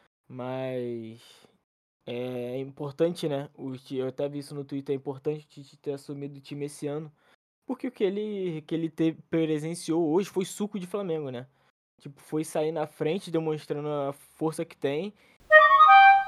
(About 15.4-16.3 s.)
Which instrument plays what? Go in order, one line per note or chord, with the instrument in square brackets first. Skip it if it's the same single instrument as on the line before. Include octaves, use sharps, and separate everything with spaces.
[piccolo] D#5
D6
C#6
D#6
G5